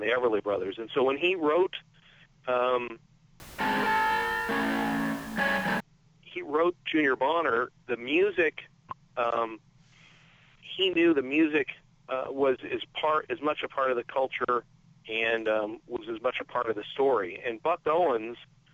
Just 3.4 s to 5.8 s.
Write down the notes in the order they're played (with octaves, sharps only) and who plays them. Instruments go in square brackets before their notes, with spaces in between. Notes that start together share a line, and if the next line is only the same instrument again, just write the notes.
[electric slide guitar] G2 C#3 G#3 C4 A#4 A5
A#4 A5
A3 C#4
G3 A3 C#5 G#5
F3 G3 A3 A#3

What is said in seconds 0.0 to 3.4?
the Everly Brothers. And so when he wrote, um,